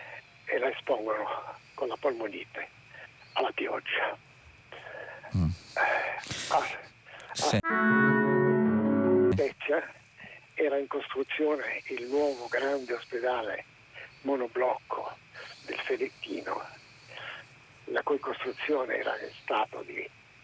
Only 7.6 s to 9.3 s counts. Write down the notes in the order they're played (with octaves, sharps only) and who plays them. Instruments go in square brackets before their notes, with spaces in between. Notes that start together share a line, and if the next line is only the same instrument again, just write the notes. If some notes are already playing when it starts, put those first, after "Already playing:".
[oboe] E4
[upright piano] A3 [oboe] F#4
[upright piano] C#3
C#3
F#3
A3
G#2
C#4
F#3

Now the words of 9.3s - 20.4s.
Spezia era in costruzione il nuovo grande ospedale monoblocco del Fedettino, la cui costruzione era in stato di